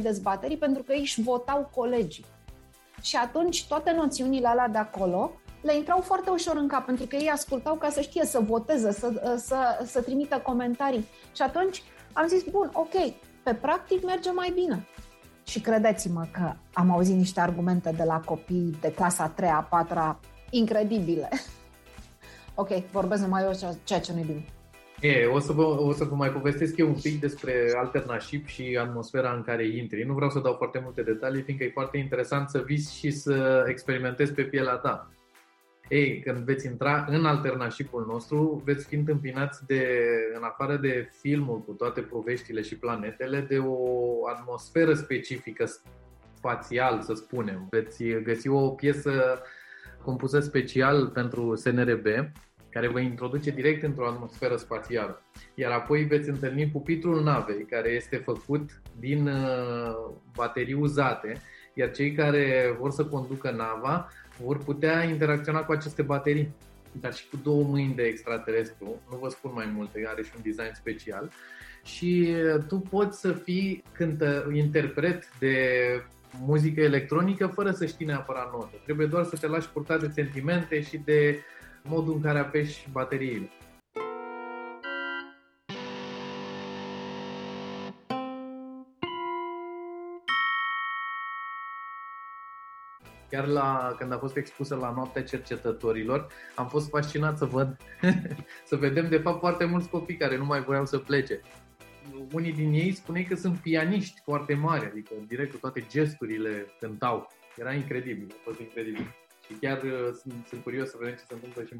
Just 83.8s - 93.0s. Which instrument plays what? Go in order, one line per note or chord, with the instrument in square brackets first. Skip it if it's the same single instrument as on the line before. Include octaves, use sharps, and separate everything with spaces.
[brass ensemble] B3 F4 A#4 [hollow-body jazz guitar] A4 C6
[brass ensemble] C#4 F4 [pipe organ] B5 F6 G6
[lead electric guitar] G3 B3
[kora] C4
[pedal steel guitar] F4 B5
[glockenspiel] C#6 E6 A#6 C#7 G7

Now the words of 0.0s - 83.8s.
dezbaterii pentru că ei își votau colegii. Și atunci toate noțiunile alea de acolo le intrau foarte ușor în cap, pentru că ei ascultau ca să știe să voteze, să, să, să trimită comentarii. Și atunci am zis, bun, ok, pe practic merge mai bine. Și credeți-mă că am auzit niște argumente de la copii de clasa 3 a 4 incredibile. ok, vorbesc numai eu ceea ce nu-i bine. E, o să, vă, o să vă mai povestesc eu un pic despre alternativ și atmosfera în care intri. Nu vreau să dau foarte multe detalii, fiindcă e foarte interesant să vizi și să experimentezi pe pielea ta. Ei, când veți intra în alternativul nostru, veți fi întâmpinați de, în afară de filmul cu toate poveștile și planetele, de o atmosferă specifică spațial, să spunem. Veți găsi o piesă compusă special pentru SNRB, care vă introduce direct într-o atmosferă spațială. Iar apoi veți întâlni pupitrul navei, care este făcut din uh, baterii uzate, iar cei care vor să conducă nava vor putea interacționa cu aceste baterii, dar și cu două mâini de extraterestru, nu vă spun mai multe, are și un design special. Și uh, tu poți să fii cântă, interpret de muzică electronică fără să știi neapărat notă. Trebuie doar să te lași purtat de sentimente și de modul în care apeși bateriile.